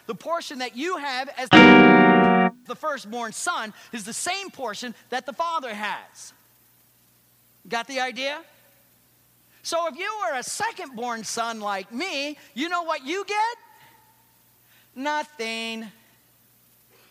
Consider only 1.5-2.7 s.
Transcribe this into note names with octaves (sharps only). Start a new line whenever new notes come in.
D#3 F#3 G3 A#3 B3 A#4